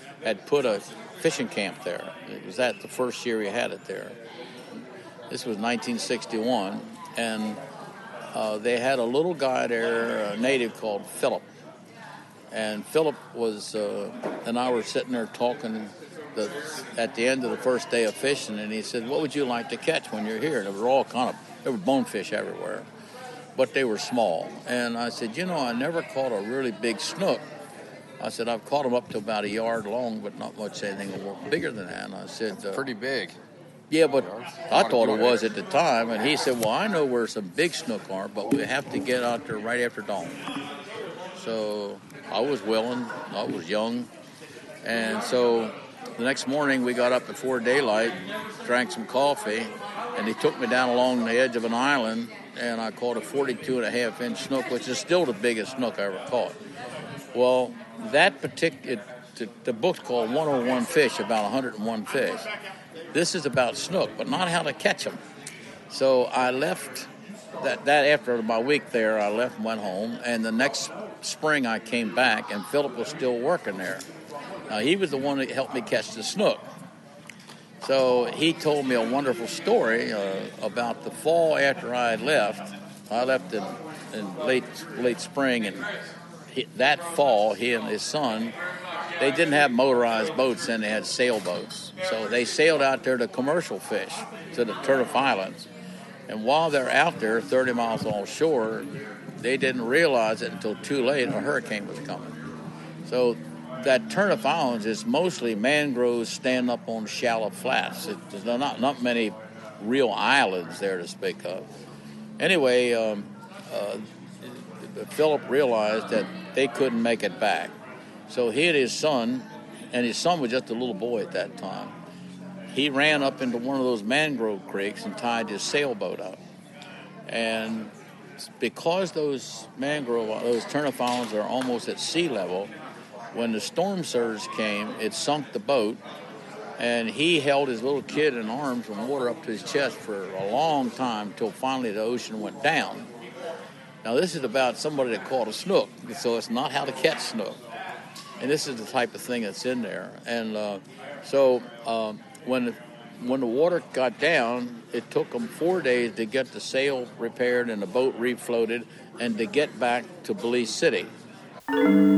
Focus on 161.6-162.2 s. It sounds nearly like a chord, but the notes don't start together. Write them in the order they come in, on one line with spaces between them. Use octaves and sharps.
C#4 A4 B4 D4 G3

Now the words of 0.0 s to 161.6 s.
had put a fishing camp there. It was that the first year he had it there. This was 1961, and uh, they had a little guy there, a native called Philip. And Philip was, uh, and I were sitting there talking the, at the end of the first day of fishing, and he said, "What would you like to catch when you're here?" And there were all kind of there were bonefish everywhere, but they were small. And I said, "You know, I never caught a really big snook." I said, "I've caught them up to about a yard long, but not much anything bigger than that." And I said, uh, Pretty big. yeah, but I thought it was at the time. And he said, Well, I know where some big snook are, but we have to get out there right after dawn. So I was willing, I was young. And so the next morning we got up before daylight, drank some coffee, and he took me down along the edge of an island, and I caught a 42 and a half inch snook, which is still the biggest snook I ever caught. Well, that particular, the, the book's called 101 Fish, about 101 fish. This is about snook, but not how to catch them. So I left that, that after my week there, I left and went home. And the next spring I came back, and Philip was still working there. Now, he was the one that helped me catch the snook. So he told me a wonderful story uh, about the fall after I had left. I left in, in late late spring, and he, that fall, he and his son, they didn't have motorized boats, and they had sailboats. So they sailed out there to commercial fish to the Turneffe Islands. And while they're out there, 30 miles offshore, they didn't realize it until too late. A hurricane was coming. So that Turneffe Islands is mostly mangroves stand up on shallow flats. It, there's not not many real islands there to speak of. Anyway, um, uh, Philip realized that they couldn't make it back, so he and his son, and his son was just a little boy at that time. He ran up into one of those mangrove creeks and tied his sailboat up, and because those mangrove, those Turneffe Islands are almost at sea level, when the storm surge came, it sunk the boat, and he held his little kid in arms from water up to his chest for a long time until finally the ocean went down. Now, this is about somebody that caught a snook, so it's not how to catch snook. And this is the type of thing that's in there. And uh, so um, when, when the water got down, it took them four days to get the sail repaired and the boat refloated and to get back to Belize City.